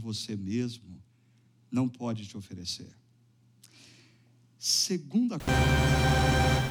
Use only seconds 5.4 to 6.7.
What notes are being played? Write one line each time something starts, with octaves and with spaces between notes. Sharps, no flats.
D2 C3 G5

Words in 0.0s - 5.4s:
você mesmo não pode te oferecer. Segunda